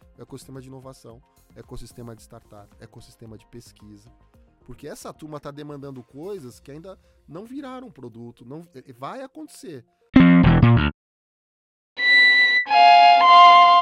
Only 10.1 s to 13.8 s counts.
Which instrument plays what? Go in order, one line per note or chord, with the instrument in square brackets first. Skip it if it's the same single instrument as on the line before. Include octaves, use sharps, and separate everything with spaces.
[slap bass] F3 C4
E1 E3
A#2
D2
[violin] B6
F5 G#5
F5 C6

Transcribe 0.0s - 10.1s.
Ecossistema de inovação, ecossistema de startup, ecossistema de pesquisa. Porque essa turma está demandando coisas que ainda não viraram produto, não vai acontecer.